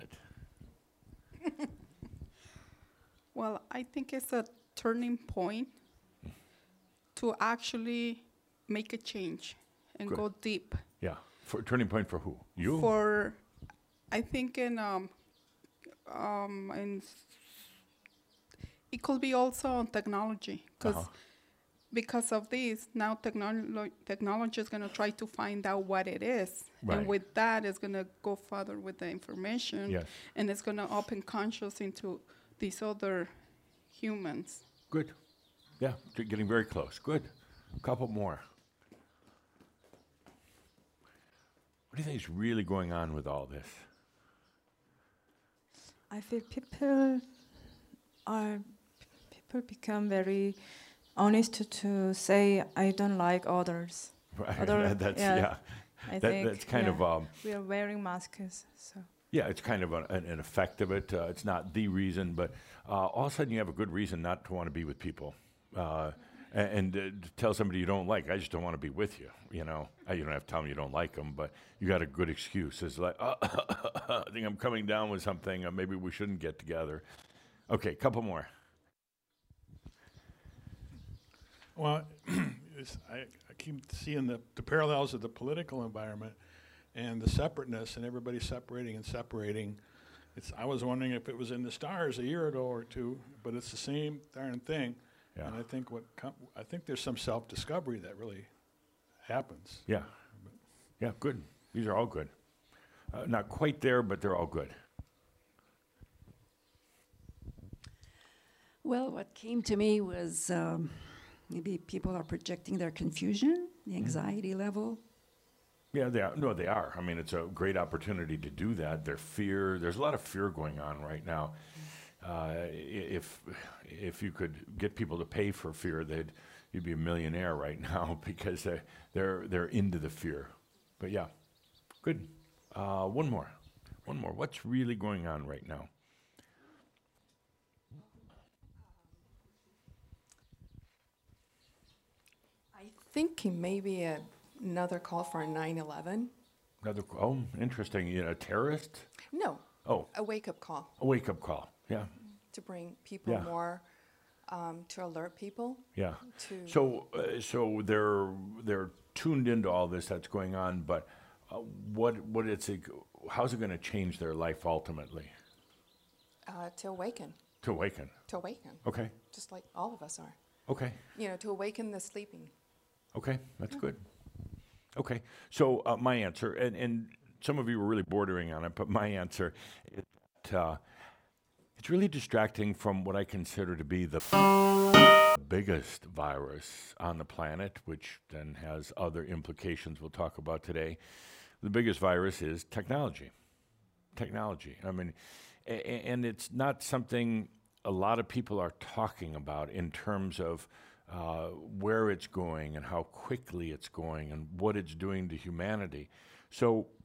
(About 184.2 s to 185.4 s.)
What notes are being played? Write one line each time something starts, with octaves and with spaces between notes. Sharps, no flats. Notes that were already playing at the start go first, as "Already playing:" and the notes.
G3
A#4 D#5 F#5